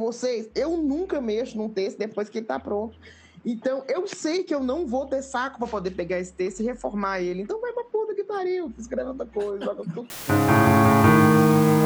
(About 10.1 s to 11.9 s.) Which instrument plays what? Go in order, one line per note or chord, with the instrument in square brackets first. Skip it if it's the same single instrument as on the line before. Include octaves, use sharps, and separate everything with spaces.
[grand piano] G#2 [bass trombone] C#3
[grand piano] A2
A2
A2
[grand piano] A2 [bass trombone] D#3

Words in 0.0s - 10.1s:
vocês, eu nunca mexo num texto depois que ele tá pronto. Então, eu sei que eu não vou ter saco pra poder pegar esse texto e reformar ele. Então, vai pra puta que pariu, escreve outra coisa, joga tudo